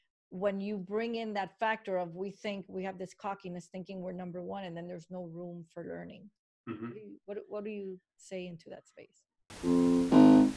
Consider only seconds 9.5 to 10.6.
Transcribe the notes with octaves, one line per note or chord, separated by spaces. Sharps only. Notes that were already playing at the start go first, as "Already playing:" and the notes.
F2
G#1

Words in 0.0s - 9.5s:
when you bring in that factor of we think we have this cockiness thinking we're number one and then there's no room for learning. Mm-hmm. what, do you, what, what, do you say into that space?